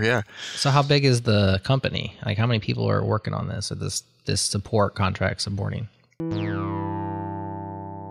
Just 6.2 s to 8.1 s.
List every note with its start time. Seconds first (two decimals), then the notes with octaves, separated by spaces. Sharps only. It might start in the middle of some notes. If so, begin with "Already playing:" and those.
Already playing: E3
6.31 G#2
6.52 G2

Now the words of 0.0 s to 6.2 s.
Yeah. So how big is the company? Like how many people are working on this or this this support contract supporting?